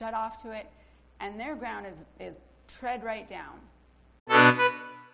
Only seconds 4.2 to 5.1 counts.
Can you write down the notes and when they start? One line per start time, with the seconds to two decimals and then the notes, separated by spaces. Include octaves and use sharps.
4.29 B2 B3 D4 A4
4.58 B4